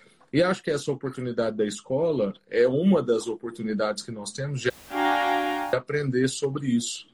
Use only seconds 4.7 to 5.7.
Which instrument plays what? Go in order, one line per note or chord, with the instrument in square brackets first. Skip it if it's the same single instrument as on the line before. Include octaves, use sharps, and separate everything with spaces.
[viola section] D4 F#4 F5 G5 G#5 A#5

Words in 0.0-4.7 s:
E acho que essa oportunidade da escola é uma das oportunidades que nós temos de